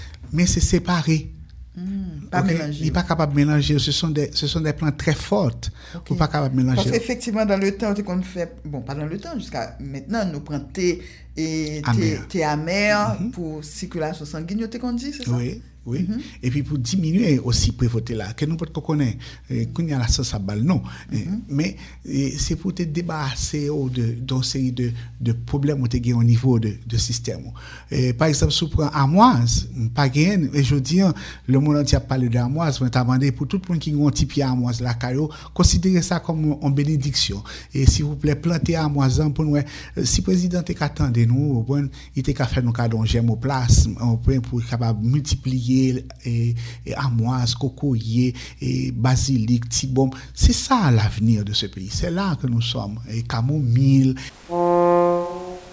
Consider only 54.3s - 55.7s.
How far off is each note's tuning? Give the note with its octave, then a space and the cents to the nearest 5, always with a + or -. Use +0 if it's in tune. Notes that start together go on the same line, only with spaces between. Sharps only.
F3 -5
F#3 -30